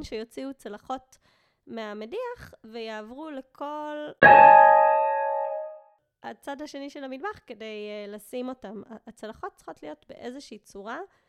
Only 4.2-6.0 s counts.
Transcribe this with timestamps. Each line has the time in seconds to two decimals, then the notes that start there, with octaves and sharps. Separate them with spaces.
4.23 C#5 D#5 G#5 A5